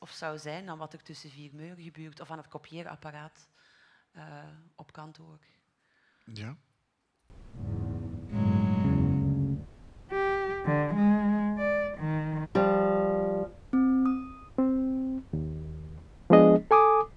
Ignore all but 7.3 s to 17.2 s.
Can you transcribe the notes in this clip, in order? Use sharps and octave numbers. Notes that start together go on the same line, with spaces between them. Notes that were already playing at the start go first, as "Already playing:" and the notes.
F#1 E2 G#2
G1 A2 C#3 F#3 G#3
F#1 E2 C#3
D2
G4
D3
G#3
D5
D#3
F3 G3
C4
D#6
C4
D#2
F3 G#3 B3 D4 G#4 D#5
A4 G#5 D6 D#6